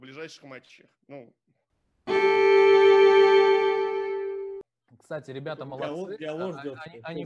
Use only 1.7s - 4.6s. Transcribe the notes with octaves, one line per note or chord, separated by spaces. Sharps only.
G4 A4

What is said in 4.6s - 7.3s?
Кстати, ребята Диалог- молодцы. диалог ждет. Они, они